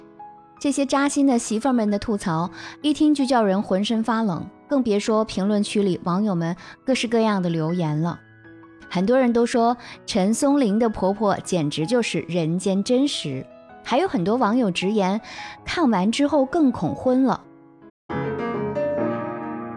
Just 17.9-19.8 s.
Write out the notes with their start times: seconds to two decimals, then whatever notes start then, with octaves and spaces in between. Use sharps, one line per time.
18.09 F#1 F2 C#3 E3
18.24 A3
18.39 A#3
18.54 F#1 F2 C#3 G#3
18.75 D4
18.98 A#2 F3 A#3 D#4